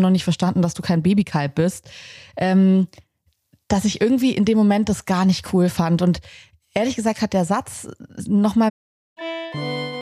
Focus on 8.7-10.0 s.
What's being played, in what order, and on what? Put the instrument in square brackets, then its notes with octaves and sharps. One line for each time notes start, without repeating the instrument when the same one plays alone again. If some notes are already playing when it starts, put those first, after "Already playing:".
[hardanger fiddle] E4 [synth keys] A6
[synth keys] D3 D4 [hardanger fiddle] B3 C6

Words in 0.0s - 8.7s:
noch nicht verstanden, dass du kein Babykalb bist, ähm, dass ich irgendwie in dem Moment das gar nicht cool fand und ehrlich gesagt hat der Satz nochmal